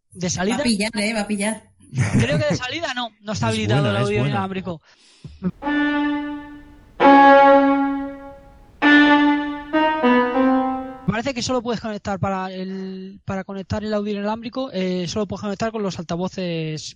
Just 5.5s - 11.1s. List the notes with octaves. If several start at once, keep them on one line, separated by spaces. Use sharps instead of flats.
D4
C#4
D4
D#4
B3
C4